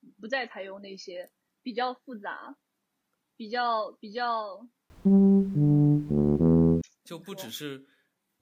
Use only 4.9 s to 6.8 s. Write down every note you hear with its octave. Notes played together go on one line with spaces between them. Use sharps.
G3
D3
D2
E2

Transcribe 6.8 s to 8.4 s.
就不只是